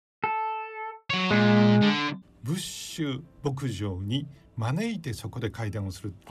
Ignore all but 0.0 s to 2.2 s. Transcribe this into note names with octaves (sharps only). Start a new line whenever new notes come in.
A4
F#3 C#5
A#2 G#3
D3